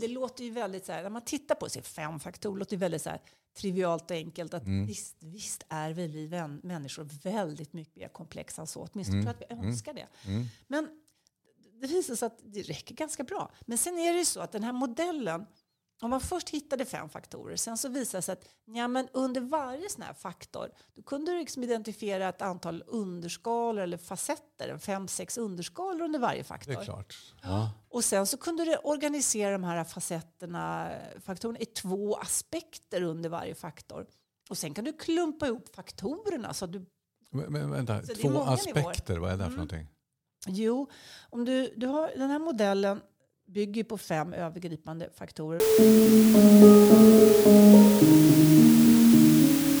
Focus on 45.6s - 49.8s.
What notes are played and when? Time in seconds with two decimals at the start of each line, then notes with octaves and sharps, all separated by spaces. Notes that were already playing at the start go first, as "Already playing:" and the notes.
Already playing: A4
45.78 A3
46.06 A3
46.34 G#3
46.62 G#4
46.90 A3
47.18 G#4
47.45 G#3
47.73 A#4
48.01 D#3
48.29 D#3
48.57 A#3
48.85 A#3
49.13 D#3
49.40 C#4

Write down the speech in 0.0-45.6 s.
Det låter ju väldigt så här, när man tittar på sig fem faktorer, låter det väldigt så här, trivialt och enkelt. Att Mm. visst, visst är väl vi vän, människor väldigt mycket mer komplexa än så. Åtminstone Mm. tror jag att vi önskar det. Men det visar sig att det räcker ganska bra. Men sen är det ju så att den här modellen, om man först hittade fem faktorer, sen så visar det sig att ja, men under varje sån här faktor, då kunde du liksom identifiera ett antal underskalor eller facetter, en fem, sex underskalor under varje faktor. Det är klart. Ja. Och sen så kunde du organisera de här facetterna, faktorerna i två aspekter under varje faktor. Och sen kan du klumpa ihop faktorerna. Så att du, Men, men vänta, två aspekter, vad är det för någonting? jo, om du, du har, den här modellen bygger på fem övergripande faktorer.